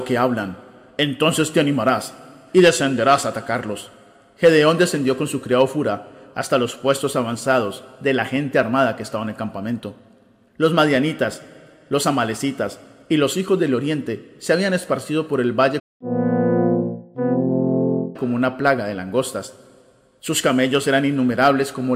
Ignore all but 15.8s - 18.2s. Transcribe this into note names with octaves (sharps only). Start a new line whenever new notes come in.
A#2 F3 B3
C3 F3 B3
A3